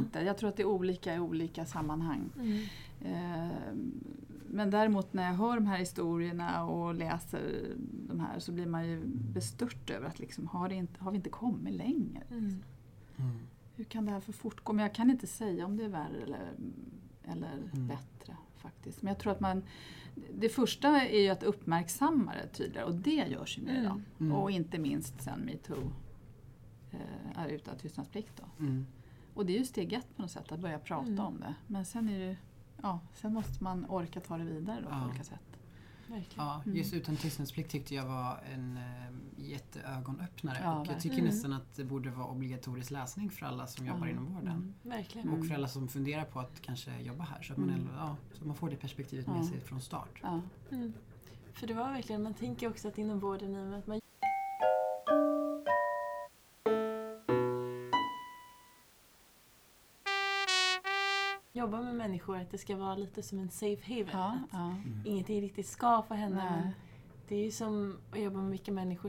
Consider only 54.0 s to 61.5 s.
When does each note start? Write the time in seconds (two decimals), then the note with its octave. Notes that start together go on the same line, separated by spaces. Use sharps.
54.23 G5 C#7
54.60 C5 D#5 F#5 A5
55.07 D4 D5 D#5 D6
55.66 D5 F5 B5 A#6
56.66 A3
57.29 B2
57.93 B5
60.06 G4
60.47 F#4
60.85 G4